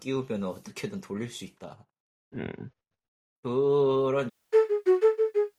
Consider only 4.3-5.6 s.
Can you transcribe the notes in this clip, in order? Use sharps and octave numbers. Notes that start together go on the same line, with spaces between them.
A4
G#4
F#4
A4
A4
G#4